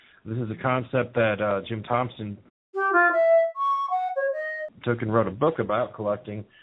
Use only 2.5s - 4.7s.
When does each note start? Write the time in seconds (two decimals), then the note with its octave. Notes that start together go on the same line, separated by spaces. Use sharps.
2.75 G4
2.93 F4
3.12 E5
3.56 C#6
3.90 F#5
4.16 C#5
4.33 D#5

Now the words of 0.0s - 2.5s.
This is a concept that uh, Jim Thompson